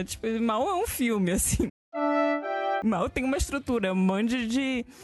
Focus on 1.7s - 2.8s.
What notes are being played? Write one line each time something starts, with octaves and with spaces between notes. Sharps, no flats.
D4 E5
F4 G4 D5 E5 G5